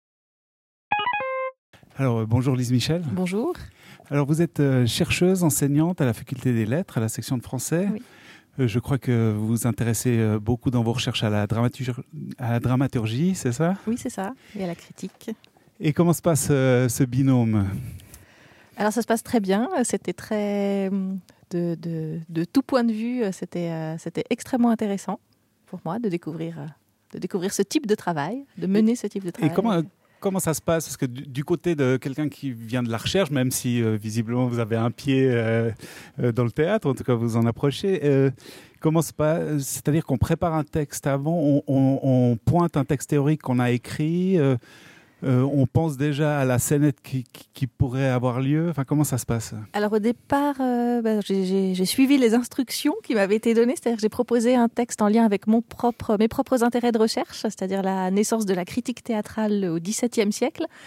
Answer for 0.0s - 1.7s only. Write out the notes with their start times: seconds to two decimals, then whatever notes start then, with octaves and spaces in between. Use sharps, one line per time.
0.92 G#5
0.99 G#4
1.06 B5
1.13 G#5
1.20 C5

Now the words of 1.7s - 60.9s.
Alors bonjour Lise Michel. Bonjour. Alors vous êtes chercheuse, enseignante à la faculté des lettres, à la section de français. Oui. Je crois que vous vous intéressez beaucoup dans vos recherches à la dramaturgie, à la dramaturgie c'est ça? Oui, c'est ça, et à la critique. Et comment se passe euh, ce binôme? Alors ça se passe très bien. C'était très de, de, de, tout point de vue, c'était euh, c'était extrêmement intéressant pour moi de découvrir de découvrir ce type de travail, de mener ce type de travail. Et comment comment ça se passe? Parce que du, côté de quelqu'un qui vient de la recherche, même si euh, visiblement vous avez un pied dans le théâtre, en tout cas vous en approchez. Comment se passe? C'est-à-dire qu'on prépare un texte avant, on, on, on, pointe un texte théorique qu'on a écrit. Euh, on pense déjà à la scénette qui, pourrait avoir lieu. Enfin, comment ça se passe Alors au départ, euh, bah, j'ai suivi les instructions qui m'avaient été données, c'est-à-dire j'ai proposé un texte en lien avec mon propre, mes propres intérêts de recherche, c'est-à-dire la naissance de la critique théâtrale au XVIIe siècle.